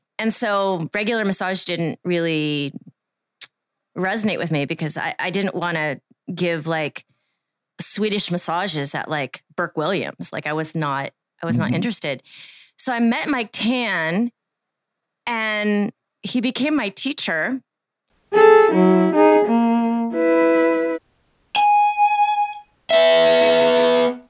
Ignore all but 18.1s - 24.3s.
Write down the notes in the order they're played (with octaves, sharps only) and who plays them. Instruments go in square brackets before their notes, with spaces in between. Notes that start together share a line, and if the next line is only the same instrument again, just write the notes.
[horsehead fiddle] G#4 A4
F#3 E4
D#4 G#4
A#3
E4 B4
[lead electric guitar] G#5
B3 E5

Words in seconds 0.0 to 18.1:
And so regular massage didn't really resonate with me because I, I didn't want to give like Swedish massages at like Burke Williams. Like I was not I was not Mhm. interested. So I met Mike Tan and he became my teacher.